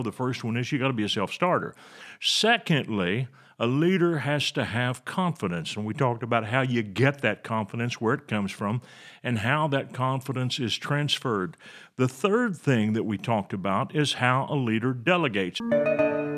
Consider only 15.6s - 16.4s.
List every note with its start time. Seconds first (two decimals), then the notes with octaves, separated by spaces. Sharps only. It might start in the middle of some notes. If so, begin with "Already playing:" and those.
Already playing: A#3
15.71 D3 D5
15.86 D#5
15.99 D3 D#5